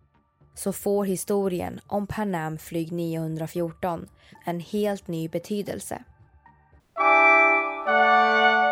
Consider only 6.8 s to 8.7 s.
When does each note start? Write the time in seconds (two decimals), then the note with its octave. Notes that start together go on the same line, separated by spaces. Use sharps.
6.98 D4 E4 G4 E5 G#5 D6
7.86 A3 D5 F#5